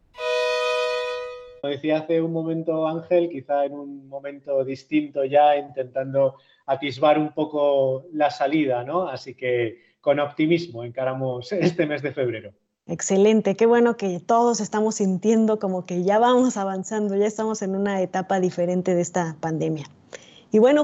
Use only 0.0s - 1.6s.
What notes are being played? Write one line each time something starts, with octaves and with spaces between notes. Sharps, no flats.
B4 D#5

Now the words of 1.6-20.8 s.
decía hace un momento Ángel, quizá en un momento distinto ya, intentando atisbar un poco la salida, ¿no? Así que con optimismo encaramos este mes de febrero. Excelente, qué bueno que todos estamos sintiendo como que ya vamos avanzando, ya estamos en una etapa diferente de esta pandemia. Y bueno,